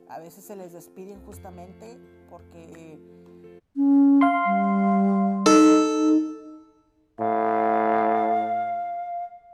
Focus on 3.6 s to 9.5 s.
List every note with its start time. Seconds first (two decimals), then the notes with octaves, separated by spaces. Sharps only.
3.76 C#4
4.21 F5 C6
4.46 G3
5.46 D#4 A4
7.19 A2 F5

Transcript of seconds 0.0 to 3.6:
A veces se les despiden justamente porque,